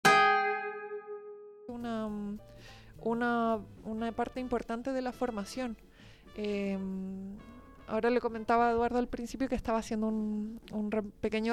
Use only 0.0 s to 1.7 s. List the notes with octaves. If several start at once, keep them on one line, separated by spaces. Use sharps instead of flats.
G#4 G5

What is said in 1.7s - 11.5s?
una, una, una parte importante de la formación. Eh, ahora le comentaba a Eduardo al principio que estaba haciendo un, un pequeño